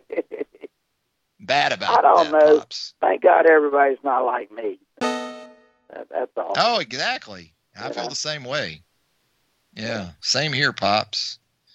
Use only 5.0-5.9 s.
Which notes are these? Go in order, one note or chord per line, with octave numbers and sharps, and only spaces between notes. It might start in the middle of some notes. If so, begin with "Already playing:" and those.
B3 A4 D#5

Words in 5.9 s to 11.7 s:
That's all. Oh, exactly. I You feel the same way. Yeah, same here, Pops.